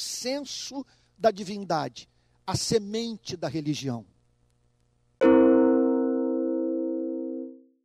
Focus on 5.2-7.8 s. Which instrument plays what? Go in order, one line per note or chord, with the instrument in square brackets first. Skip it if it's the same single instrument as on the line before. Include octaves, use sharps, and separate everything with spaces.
[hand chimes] C4 E4 A#4 C5